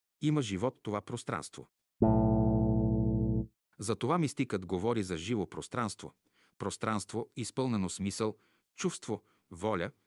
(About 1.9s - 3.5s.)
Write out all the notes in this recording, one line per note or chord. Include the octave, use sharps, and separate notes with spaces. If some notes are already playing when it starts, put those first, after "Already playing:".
B1 A2